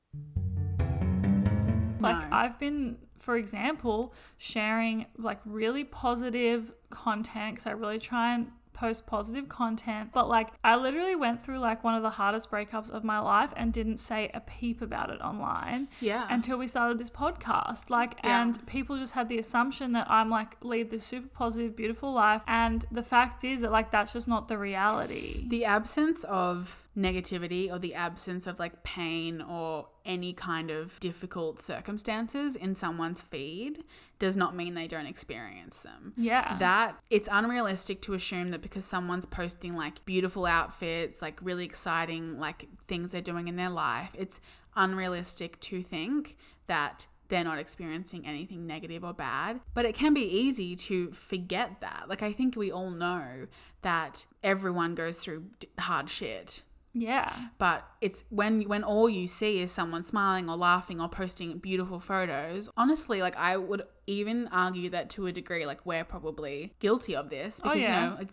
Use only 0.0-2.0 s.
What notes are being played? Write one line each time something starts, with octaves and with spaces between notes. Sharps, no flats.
D3
F#2
D3
E2 C3 E3
F#2 C3 F#3
G2 C3 G3
F2 G#2 G#3
F2 A2 A3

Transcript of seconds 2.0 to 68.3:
Like No. I've been, for example, sharing like really positive content because I really try and post positive content. But like I literally went through like one of the hardest breakups of my life and didn't say a peep about it online. Yeah. Until we started this podcast. Like Yeah. and people just had the assumption that I'm like lead this super positive, beautiful life. And the fact is that like that's just not the reality. the absence of negativity or the absence of like pain or any kind of difficult circumstances in someone's feed does not mean they don't experience them. Yeah. That it's unrealistic to assume that because someone's posting like beautiful outfits, like really exciting like things they're doing in their life, it's unrealistic to think that they're not experiencing anything negative or bad. But it can be easy to forget that. Like, I think we all know that everyone goes through hard shit. Yeah. But it's when when all you see is someone smiling or laughing or posting beautiful photos. Honestly, like I would even argue that to a degree, like we're probably guilty of this oh, because yeah. you know, like